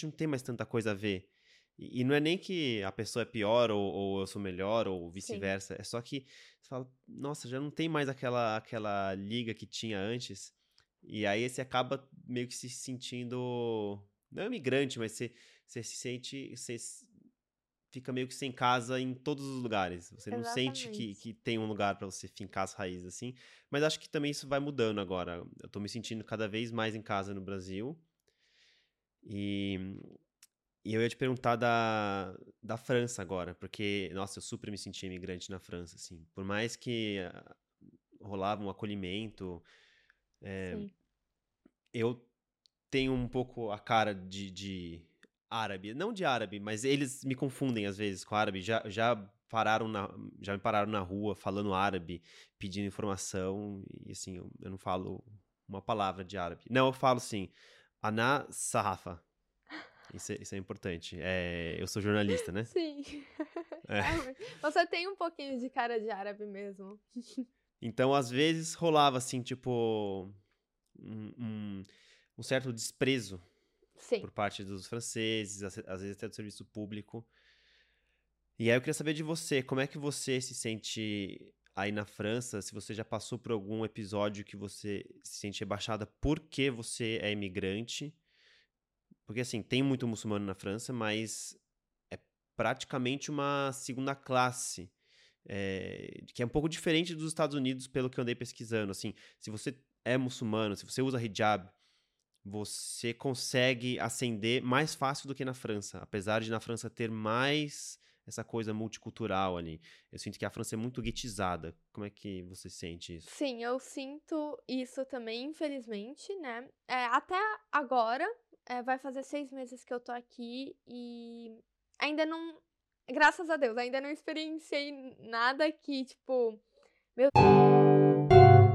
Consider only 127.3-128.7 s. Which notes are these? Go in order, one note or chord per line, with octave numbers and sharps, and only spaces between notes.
D3 G3 B3 G#5 A5
G#2 C3 F#4 F5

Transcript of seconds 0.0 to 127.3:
não tem mais tanta coisa a ver. E, e não é nem que a pessoa é pior, ou, ou eu sou melhor, ou vice-versa. É só que você fala, nossa, já não tem mais aquela, aquela liga que tinha antes. E aí você acaba meio que se sentindo. Não é imigrante, mas você, você se sente. Você fica meio que sem casa em todos os lugares. Você não sente que, Exatamente. que tem um lugar pra você fincar as raízes assim. Mas acho que também isso vai mudando agora. Eu tô me sentindo cada vez mais em casa no Brasil. E, e eu ia te perguntar da, da França agora, porque, nossa, eu super me senti imigrante na França, assim. Por mais que ah, rolava um acolhimento, é, eu tenho um pouco a cara de, de árabe. Não de árabe, mas eles me confundem às vezes com árabe. Já, já pararam na, já me pararam na rua falando árabe, pedindo informação, e assim, eu, eu não falo uma palavra de árabe. Não, eu falo sim. Ana Sahafa. Isso é, isso é importante. É, eu sou jornalista, né? Sim. É. Você tem um pouquinho de cara de árabe mesmo. Então, às vezes, rolava assim, tipo. Um, um- um certo desprezo Sim. por parte dos franceses, às às vezes até do serviço público. E aí eu queria saber de você, como é que você se sente aí na França, se você já passou por algum episódio que você se sente rebaixada porque você é imigrante. Porque assim, tem muito muçulmano na França, mas é praticamente uma segunda classe. É, que é um pouco diferente dos Estados Unidos, pelo que eu andei pesquisando. Assim, se você é muçulmano, se você usa hijab, você consegue ascender mais fácil do que na França, apesar de na França ter mais essa coisa multicultural ali. Eu sinto que a França é muito guetizada. Como é que você sente isso? Sim, eu sinto isso também, infelizmente, né? É, até agora, é, vai fazer seis meses que eu tô aqui e ainda não. Graças a Deus, ainda não experienciei nada que, tipo, meu